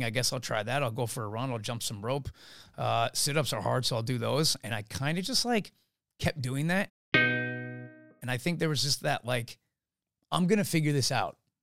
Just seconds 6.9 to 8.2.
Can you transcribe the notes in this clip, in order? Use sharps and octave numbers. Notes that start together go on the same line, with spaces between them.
B2 D#4